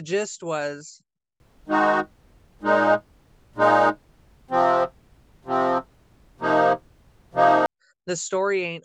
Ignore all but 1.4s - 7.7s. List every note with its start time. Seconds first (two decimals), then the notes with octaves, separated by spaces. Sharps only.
1.67 D#3 G#3 D#4 F#4
2.61 A#2 G#3 D#4
3.56 A#2 G#3 D#4
4.51 C3 F3 C4
5.45 C3 F3 C4
6.40 C3 F3 A#3 D#4
7.34 C3 F3 A#3 D#4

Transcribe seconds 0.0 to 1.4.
gist was